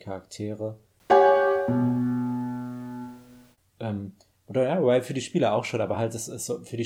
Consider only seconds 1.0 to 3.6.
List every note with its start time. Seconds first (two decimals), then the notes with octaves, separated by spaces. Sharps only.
1.10 G4 C#5 F#5 G#5
1.68 B2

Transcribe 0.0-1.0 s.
Charaktere.